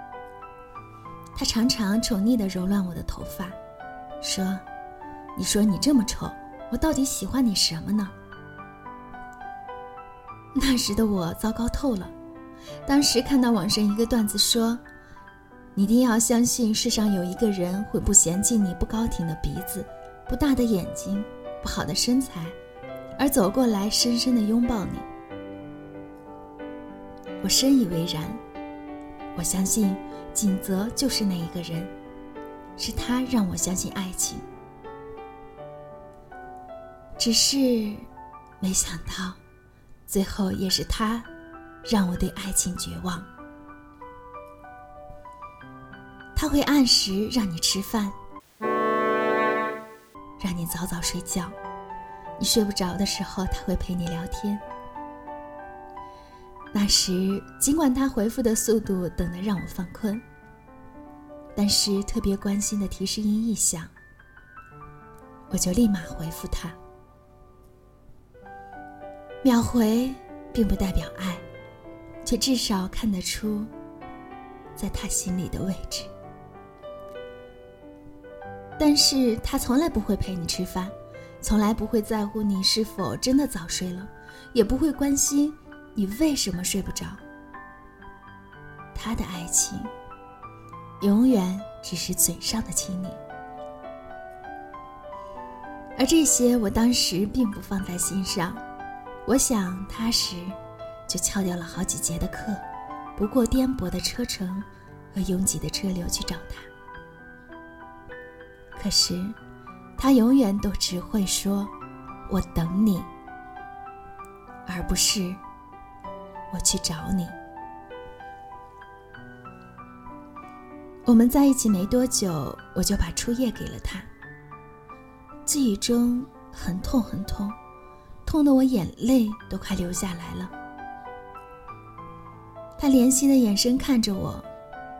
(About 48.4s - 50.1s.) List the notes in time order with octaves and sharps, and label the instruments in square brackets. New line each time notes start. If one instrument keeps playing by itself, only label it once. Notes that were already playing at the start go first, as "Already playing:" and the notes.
[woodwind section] B2 D3 A3